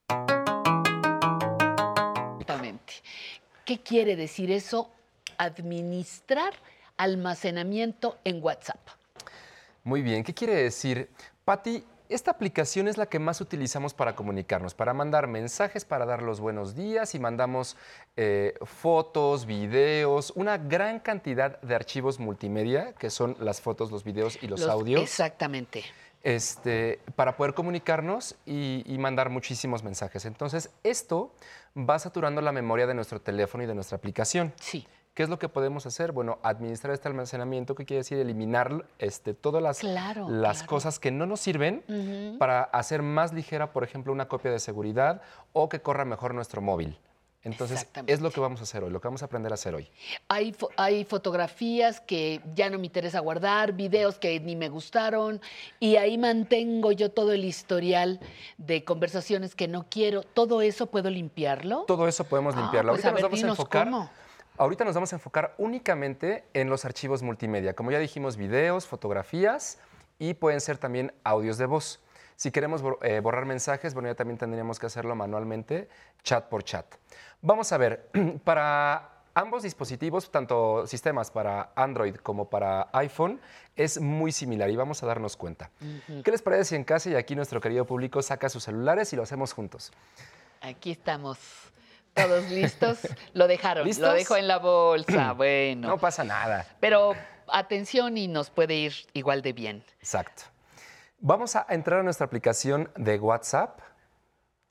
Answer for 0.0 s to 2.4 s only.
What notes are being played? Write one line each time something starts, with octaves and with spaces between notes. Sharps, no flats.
B2
C#4
G#3
E3
G#4
D#4
E3
A2
D#4
G#3
G#3
B2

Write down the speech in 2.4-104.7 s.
Exactamente. ¿Qué quiere decir eso? Administrar almacenamiento en WhatsApp. Muy bien, ¿qué quiere decir? Patti, esta aplicación es la que más utilizamos para comunicarnos, para mandar mensajes, para dar los buenos días y mandamos eh, fotos, videos, una gran cantidad de archivos multimedia, que son las fotos, los videos y los, audios. Exactamente. este, para poder comunicarnos y, y mandar muchísimos mensajes. Entonces, esto va saturando la memoria de nuestro teléfono y de nuestra aplicación. Sí. ¿Qué es lo que podemos hacer? Bueno, administrar este almacenamiento, que quiere decir eliminar este, todas las, Claro, las claro. cosas que no nos sirven para hacer más ligera, por ejemplo, una copia de seguridad o que corra mejor nuestro móvil. Entonces, es lo que vamos a hacer hoy, lo que vamos a aprender a hacer hoy. Hay, fo- hay fotografías que ya no me interesa guardar, videos que ni me gustaron, y ahí mantengo yo todo el historial de conversaciones que no quiero. ¿Todo eso puedo limpiarlo? Todo eso podemos Ah, limpiarlo. pues ahorita a ver, nos vamos a enfocar. cómo. Ahorita nos vamos a enfocar únicamente en los archivos multimedia. Como ya dijimos, videos, fotografías y pueden ser también audios de voz. Si queremos eh, borrar mensajes, bueno, ya también tendríamos que hacerlo manualmente, chat por chat. Vamos a ver, para ambos dispositivos, tanto sistemas para Android como para iPhone, es muy similar y vamos a darnos cuenta. ¿Qué les parece si en casa y aquí nuestro querido público saca sus celulares y lo hacemos juntos? Aquí estamos. Todos listos. Lo dejaron. Lo ¿Listos? dejo en la bolsa. Bueno. No pasa nada. Pero atención y nos puede ir igual de bien. Exacto. Vamos a entrar a nuestra aplicación de WhatsApp.